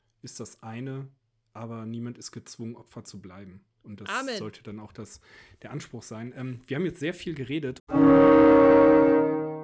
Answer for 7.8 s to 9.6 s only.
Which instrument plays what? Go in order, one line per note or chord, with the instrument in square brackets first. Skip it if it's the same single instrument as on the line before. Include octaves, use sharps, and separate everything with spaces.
[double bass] D#3 [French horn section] B3 D#4 C#5 [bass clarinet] C#4